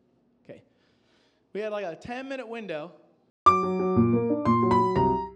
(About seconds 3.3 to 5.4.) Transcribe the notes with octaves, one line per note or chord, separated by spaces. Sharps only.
F#3 D6
F#3
F#3
A#2
A#3
D4
A#2 C6
F#3
B5
F#3
C2 A#5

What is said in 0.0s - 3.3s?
Okay. We had like a 10 minute window